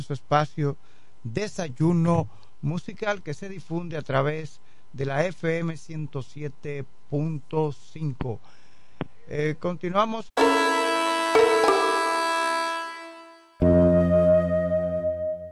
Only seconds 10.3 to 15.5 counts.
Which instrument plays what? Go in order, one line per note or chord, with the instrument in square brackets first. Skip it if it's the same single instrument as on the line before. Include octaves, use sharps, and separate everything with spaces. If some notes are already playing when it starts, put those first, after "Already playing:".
[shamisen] C#4 A4 A#4 [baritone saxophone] E4
[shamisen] A4 A#4
G4 G#5
[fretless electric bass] F2 [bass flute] D#5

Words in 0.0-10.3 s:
su espacio Desayuno Musical que se difunde a través de la FM 107.5. Eh, continuamos